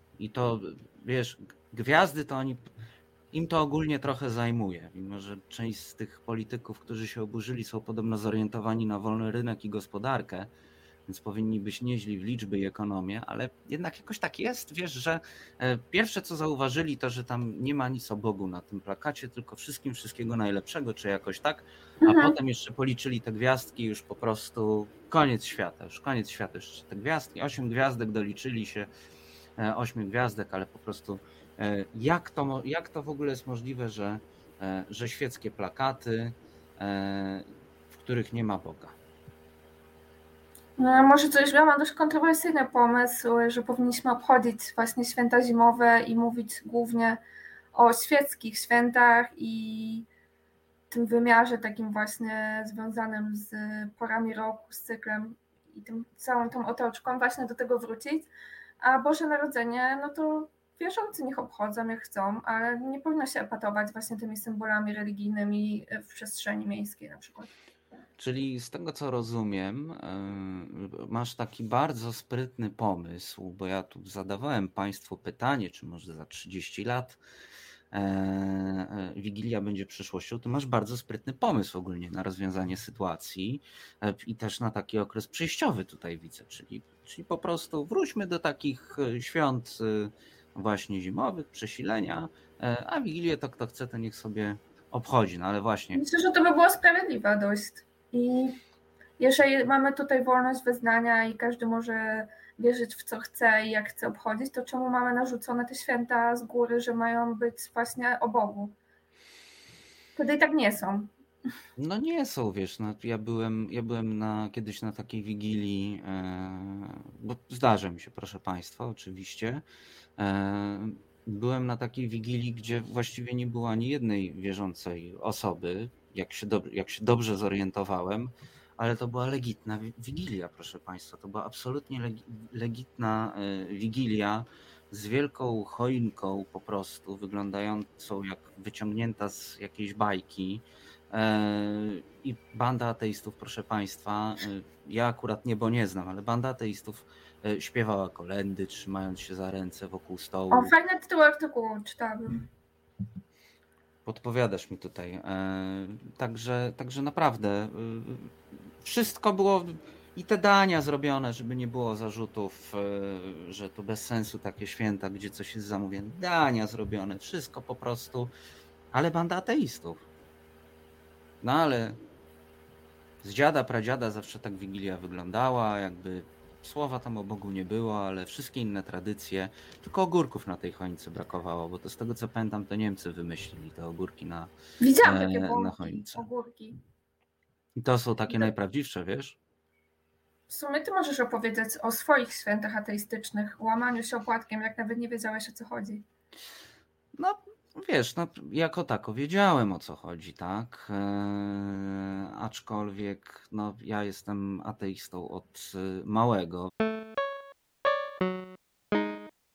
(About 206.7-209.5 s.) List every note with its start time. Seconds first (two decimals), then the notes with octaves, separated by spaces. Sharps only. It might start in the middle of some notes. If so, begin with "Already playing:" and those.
206.80 A3
207.17 C#5
207.85 C#5 D5
208.21 F#3
208.92 G#3 D#4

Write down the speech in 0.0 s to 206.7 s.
I to wiesz, gwiazdy to oni. Im to ogólnie trochę zajmuje, mimo że część z tych polityków, którzy się oburzyli, są podobno zorientowani na wolny rynek i gospodarkę, więc powinni być nieźli w liczby i ekonomię, ale jednak jakoś tak jest, wiesz, że e, pierwsze co zauważyli to, że tam nie ma nic o Bogu na tym plakacie, tylko wszystkim wszystkiego najlepszego, czy jakoś tak, a mhm. potem jeszcze policzyli te gwiazdki już po prostu koniec świata, już koniec świata, jeszcze te gwiazdki, osiem gwiazdek doliczyli się, e, ośmiu gwiazdek, ale po prostu e, jak to, jak to w ogóle jest możliwe, że, że świeckie plakaty, w których nie ma Boga. No, może coś, ja mam dość kontrowersyjny pomysł, że powinniśmy obchodzić właśnie święta zimowe i mówić głównie o świeckich świętach i tym wymiarze takim właśnie związanym z porami roku, z cyklem i tym całą tą otoczką, właśnie do tego wrócić. A Boże Narodzenie, no to wierzący niech obchodzą jak chcą, ale nie powinno się epatować właśnie tymi symbolami religijnymi w przestrzeni miejskiej na przykład. Czyli z tego co rozumiem, e, masz taki bardzo sprytny pomysł, bo ja tu zadawałem Państwu pytanie, czy może za 30 lat e, e, Wigilia będzie przyszłością, to masz bardzo sprytny pomysł ogólnie na rozwiązanie sytuacji i też na taki okres przejściowy tutaj widzę, czyli, czyli po prostu wróćmy do takich świąt właśnie zimowych, przesilenia, a Wigilię to kto chce, to niech sobie obchodzi, no ale właśnie. Myślę, że to by było sprawiedliwe dość. I jeżeli mamy tutaj wolność wyznania i każdy może wierzyć w co chce i jak chce obchodzić, to czemu mamy narzucone te święta z góry, że mają być właśnie o Bogu? Wtedy i tak nie są. No nie są, wiesz, no, ja byłem, ja byłem na, kiedyś na takiej wigilii, e, bo zdarza mi się, proszę Państwa, oczywiście. E, byłem na takiej wigilii, gdzie właściwie nie było ani jednej wierzącej osoby, jak się, do, jak się dobrze zorientowałem, ale to była legitna wigilia, proszę Państwa. To była absolutnie legitna e, wigilia z wielką choinką po prostu, wyglądającą jak wyciągnięta z jakiejś bajki. E, I banda ateistów, proszę Państwa, e, ja akurat niebo nie znam, ale banda ateistów śpiewała kolendy, trzymając się za ręce wokół stołu. O, fajny tytuł artykułu czytałem podpowiadasz mi tutaj. E, także, także naprawdę e, wszystko było i te dania zrobione, żeby nie było zarzutów, e, że to bez sensu takie święta, gdzie coś jest zamówione. Dania zrobione, wszystko po prostu, ale banda ateistów. No ale z dziada, pradziada zawsze tak Wigilia wyglądała, jakby Słowa tam o Bogu nie było, ale wszystkie inne tradycje. Tylko ogórków na tej choince brakowało, bo to z tego co pamiętam, to Niemcy wymyślili te ogórki na, Widziałam e, takie na choince. ogórki. I to są takie najprawdziwsze, wiesz? W sumie ty możesz opowiedzieć o swoich świętach ateistycznych, łamaniu się opłatkiem, jak nawet nie wiedziałeś o co chodzi. No, Wiesz, no, jako tako wiedziałem o co chodzi, tak? E, aczkolwiek no, ja jestem ateistą od e, małego.